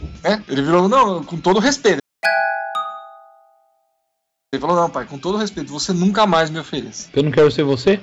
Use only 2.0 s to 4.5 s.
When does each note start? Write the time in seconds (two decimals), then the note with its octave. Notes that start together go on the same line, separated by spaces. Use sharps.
2.23 E5 G5 G#5 F#6 G#6
2.75 D#6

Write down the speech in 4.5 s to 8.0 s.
Ele falou, não, pai, com todo respeito, você nunca mais me ofereça. Eu não quero ser você?